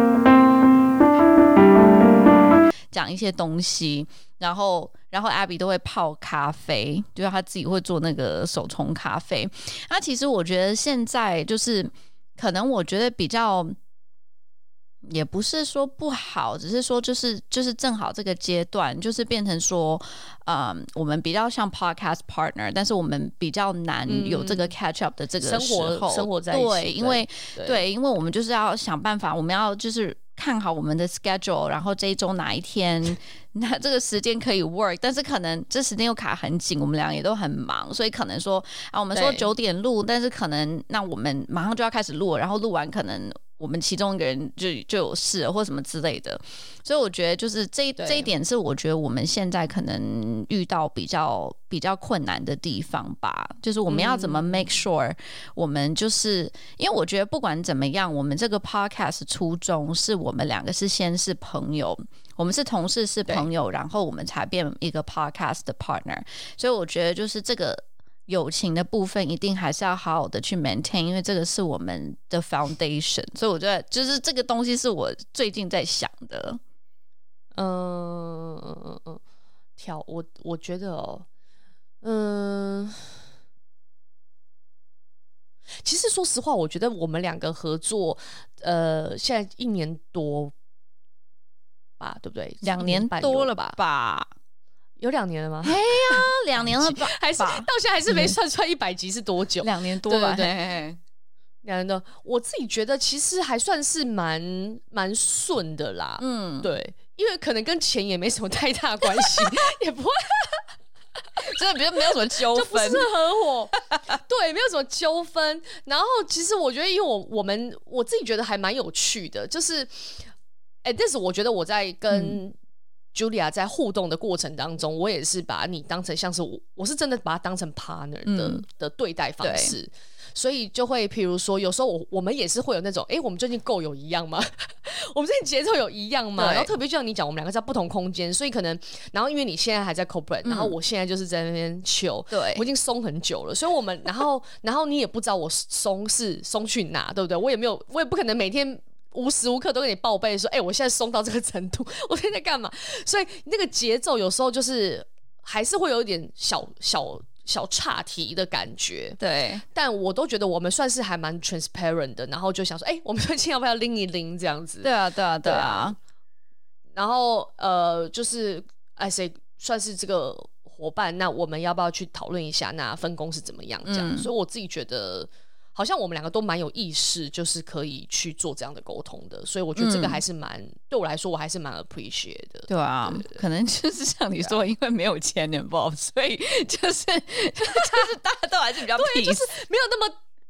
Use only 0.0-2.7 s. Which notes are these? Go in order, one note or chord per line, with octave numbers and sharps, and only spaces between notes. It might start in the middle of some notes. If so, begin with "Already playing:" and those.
Already playing: A#3 C4
A#3
C4
C4
D4
E4
D4
G3
A3
A#3
D4
E4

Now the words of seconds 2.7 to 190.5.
讲一些东西，然后然后 Abby 都会泡咖啡，就是他自己会做那个手冲咖啡。那其实我觉得现在就是可能我觉得比较。也不是说不好，只是说就是就是正好这个阶段，就是变成说，嗯，我们比较像 podcast partner，但是我们比较难有这个 catch up 的这个时候，生活生活在对，因为对，对，因为我们就是要想办法，我们要就是看好我们的 schedule，然后这一周哪一天 那这个时间可以 work，但是可能这时间又卡很紧，我们俩也都很忙，所以可能说啊，我们说九点录，但是可能那我们马上就要开始录，然后录完可能。我们其中一个人就就有事或什么之类的，所以我觉得就是这这一点是我觉得我们现在可能遇到比较比较困难的地方吧。就是我们要怎么 make sure 我们就是因为我觉得不管怎么样，我们这个 podcast 初衷是我们两个是先是朋友，我们是同事是朋友，然后我们才变一个 podcast 的 partner。所以我觉得就是这个。友情的部分一定还是要好好的去 maintain，因为这个是我们的 foundation，所以我觉得就是这个东西是我最近在想的。嗯嗯嗯嗯，挑我我觉得哦，嗯，其实说实话，我觉得我们两个合作，呃，现在一年多吧，对不对？两年多了吧？吧。有两年了吗？哎呀， 两年了吧？还是到现在还是没算出来一百集是多久？两年多吧？对，两年多。我自己觉得其实还算是蛮蛮顺的啦。嗯，对，因为可能跟钱也没什么太大关系，也不会，真的比较没有什么纠 纷，就不是合伙。对，没有什么纠纷。然后其实我觉得，因为我我们我自己觉得还蛮有趣的，就是哎，但是我觉得我在跟。嗯 Julia 在互动的过程当中，我也是把你当成像是我，我是真的把它当成 partner 的、嗯、的对待方式，所以就会譬如说，有时候我我们也是会有那种，哎、欸，我们最近够有一样吗？我们最近节奏有一样吗？然后特别就像你讲，我们两个在不同空间，所以可能，然后因为你现在还在 corporate，、嗯、然后我现在就是在那边 chill，对，我已经松很久了，所以我们，然后 然后你也不知道我松是松去哪，对不对？我也没有，我也不可能每天。无时无刻都跟你报备说，哎、欸，我现在松到这个程度， 我现在干嘛？所以那个节奏有时候就是还是会有一点小小小岔题的感觉。对，但我都觉得我们算是还蛮 transparent 的，然后就想说，哎、欸，我们最近要不要拎一拎这样子？对啊，对啊，对啊。然后呃，就是哎，谁算是这个伙伴？那我们要不要去讨论一下？那分工是怎么样？这样、嗯，所以我自己觉得。好像我们两个都蛮有意识，就是可以去做这样的沟通的，所以我觉得这个还是蛮、嗯、对我来说，我还是蛮 appreciate 的。对啊对对对，可能就是像你说，因为没有钱，involve，所以就是 就是大家都还是比较 peace，就是没有那么